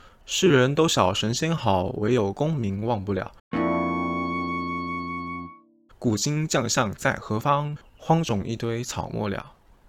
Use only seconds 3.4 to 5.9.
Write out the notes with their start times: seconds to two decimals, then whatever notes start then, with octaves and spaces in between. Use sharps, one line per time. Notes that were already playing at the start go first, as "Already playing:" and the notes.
3.53 F2 A#3 D4 E4 C#6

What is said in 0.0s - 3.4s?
世人都晓神仙好，唯有功名忘不了。